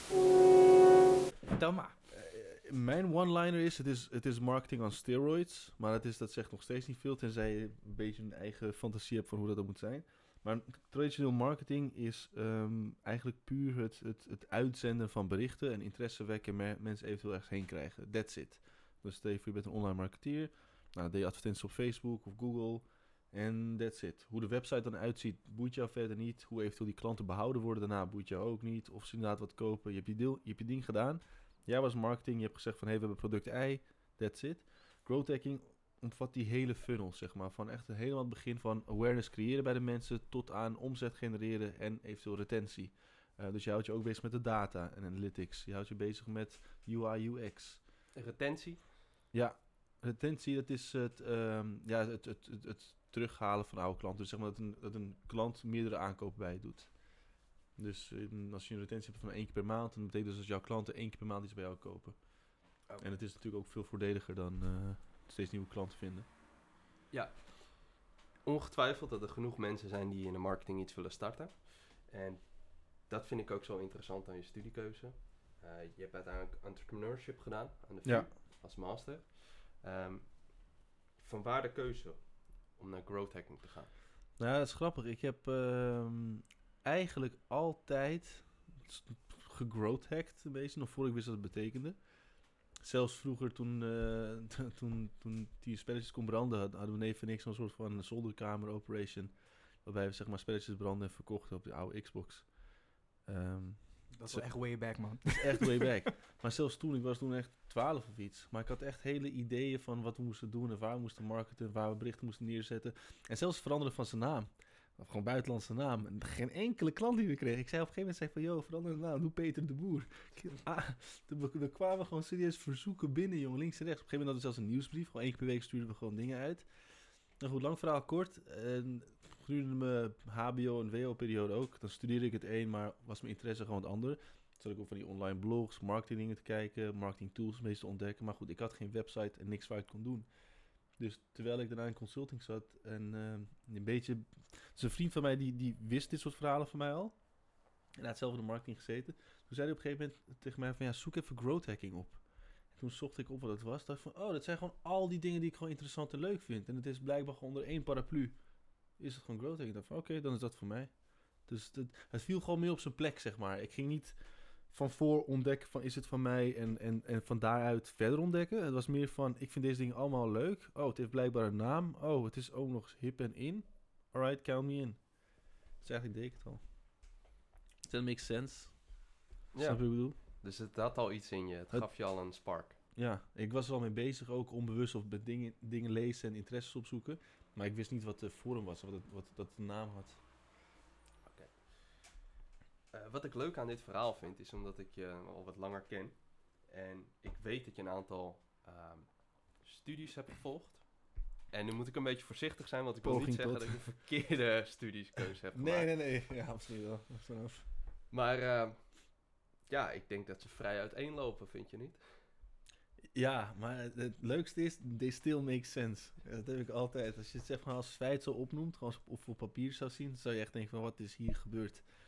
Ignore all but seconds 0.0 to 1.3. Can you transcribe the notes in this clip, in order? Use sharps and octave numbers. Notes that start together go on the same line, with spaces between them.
D#2 C#3 F3 F#4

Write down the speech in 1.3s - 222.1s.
Vertel maar. mijn one-liner is het, is, het is marketing on steroids, maar het is, dat zegt nog steeds niet veel, tenzij je een beetje een eigen fantasie hebt van hoe dat, dat moet zijn. Maar traditioneel marketing is um, eigenlijk puur het, het, het uitzenden van berichten en interesse wekken mensen eventueel ergens heen krijgen. That's it. Dus stel je voor je bent een online marketeer. Nou, deed je advertenties op Facebook of Google. En that's it. Hoe de website dan uitziet, boeit jou verder niet. Hoe eventueel die klanten behouden worden daarna, boeit jou ook niet. Of ze inderdaad wat kopen. Je hebt je, deel, je, hebt je ding gedaan. Jij was marketing, je hebt gezegd van... hé, hey, we hebben product Y, that's it. Growth hacking omvat die hele funnel, zeg maar. Van echt helemaal het begin van awareness creëren bij de mensen... tot aan omzet genereren en eventueel retentie. Uh, dus je houdt je ook bezig met de data en analytics. Je houdt je bezig met UI, UX. Retentie? Ja, retentie, dat is het, um, ja, het, het, het, het, terughalen van oude klanten. Dus zeg maar dat een, dat een klant meerdere aankopen bij je doet. Dus um, als je een retentie hebt van één keer per maand, dan betekent dus dat jouw klanten één keer per maand iets bij jou kopen. En het is natuurlijk ook veel voordeliger dan uh, steeds nieuwe klanten vinden. Ja, ongetwijfeld dat er genoeg mensen zijn die in de marketing iets willen starten. En dat vind ik ook zo interessant aan je studiekeuze. Uh, je hebt uiteindelijk entrepreneurship gedaan aan de VU als master. Um, van waar de keuze om naar growth hacking te gaan? Nou, dat is grappig. Ik heb uh, eigenlijk altijd gegrowth hacked, een beetje, nog voor ik wist wat het betekende. Zelfs vroeger, toen, uh, toen, toen die spelletjes kon branden, hadden we neven niks een soort van zolderkamer operation. Waarbij we zeg maar spelletjes branden en verkochten op de oude Xbox. Um, dat is echt way back, man. Dat is echt way back. maar zelfs toen, ik was toen echt 12 of iets. Maar ik had echt hele ideeën van wat we moesten doen en waar we moesten marketen, waar we berichten moesten neerzetten. En zelfs veranderen van zijn naam. Of gewoon buitenlandse naam. En geen enkele klant die we kregen. Ik zei op een gegeven moment zei van, yo, verander de naam, doe Peter de Boer. Ah, er kwamen gewoon serieus verzoeken binnen, jongen, links en rechts. Op een gegeven moment hadden we zelfs een nieuwsbrief. Gewoon één keer per week stuurden we gewoon dingen uit. Nou goed, lang verhaal kort. En gedurende mijn HBO- en WO-periode ook. Dan studeerde ik het een, maar was mijn interesse gewoon het ander. Toen zat ik ook van die online blogs, marketing te kijken, marketing tools meestal ontdekken. Maar goed, ik had geen website en niks waar ik kon doen. Dus terwijl ik daarna in consulting zat en uh, een beetje... Dus een vriend van mij die, die wist dit soort verhalen van mij al. En hij had zelf in de marketing gezeten. Toen zei hij op een gegeven moment tegen mij van ja, zoek even growth hacking op. Toen zocht ik op wat het was. Dacht van, oh, dat zijn gewoon al die dingen die ik gewoon interessant en leuk vind. En het is blijkbaar onder één paraplu. Is het gewoon growth hacking? Ik dacht van, oké, dan is dat voor mij. Dus het viel gewoon meer op zijn plek, zeg maar. Ik ging niet van voor ontdekken van is het van mij en, en, en van daaruit verder ontdekken. Het was meer van ik vind deze dingen allemaal leuk. Oh, het heeft blijkbaar een naam. Oh, het is ook nog eens hip en in. Alright, count me in. Dus eigenlijk deed ik het al. That makes sense. Ja. Snap je wat ik bedoel? Dus het had al iets in je. Het, gaf je al een spark. Ja, ik was er al mee bezig, ook onbewust of met dingen, dingen lezen en interesses opzoeken. Maar ik wist niet wat de forum was, wat, het, wat dat de naam had. Eh, wat ik leuk aan dit verhaal vind, is omdat ik je al wat langer ken. En ik weet dat je een aantal ehm, studies hebt gevolgd. En nu moet ik een beetje voorzichtig zijn, want ik wil niet Poging zeggen tot. dat ik een verkeerde studieskeuze heb gemaakt. Nee, nee, nee. Ja, misschien wel. Vanaf. Maar eh, ja, ik denk dat ze vrij uiteenlopen, vind je niet? Ja, maar het, leukste is, they still make sense. Dat heb ik altijd. Als je het zeg maar als feit zo opnoemt, gewoon als- of op papier zou zien, zou je echt denken van wat is hier gebeurd